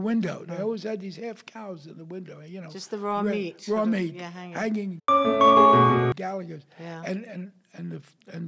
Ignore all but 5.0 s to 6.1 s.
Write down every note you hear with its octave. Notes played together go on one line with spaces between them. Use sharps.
C#4 D6
A3
C#4 C#6
G#4
B2
B2